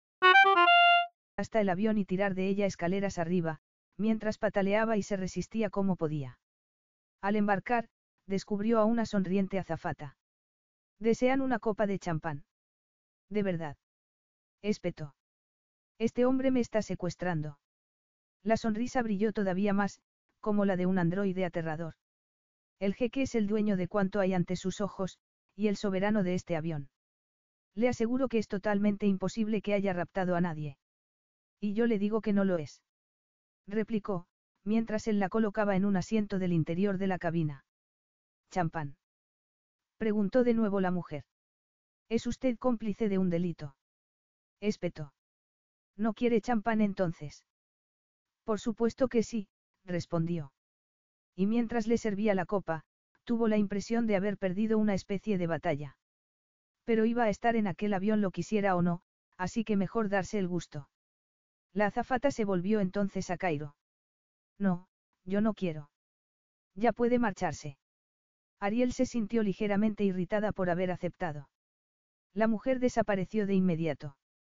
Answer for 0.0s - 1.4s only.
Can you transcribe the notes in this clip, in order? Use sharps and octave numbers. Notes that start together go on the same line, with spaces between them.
F#4
G5
G4
F4
F5